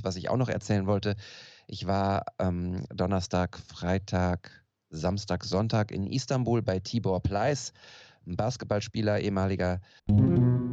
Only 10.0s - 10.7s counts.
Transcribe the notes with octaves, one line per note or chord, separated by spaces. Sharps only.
G#2
C3
F3
B2